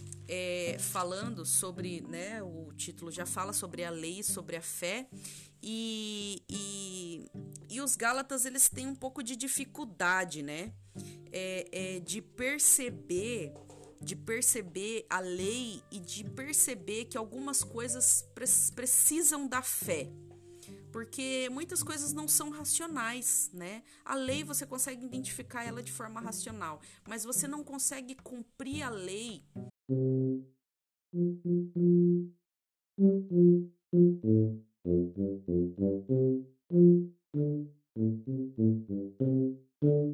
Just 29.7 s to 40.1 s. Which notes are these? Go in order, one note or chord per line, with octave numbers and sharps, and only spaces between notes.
C3
F3
F3
F3
G3
F3
F3
A2
F2
G2
F2
G2
C3
F3
D3
A2
C3
A2
G2
C3
D3